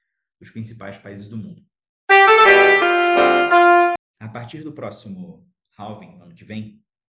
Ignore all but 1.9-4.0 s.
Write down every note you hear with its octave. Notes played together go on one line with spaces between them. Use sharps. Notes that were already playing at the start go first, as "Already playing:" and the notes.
G4
A4
A4
E2 B2 G3 G4
F4
D2 D3 G3 C4
F4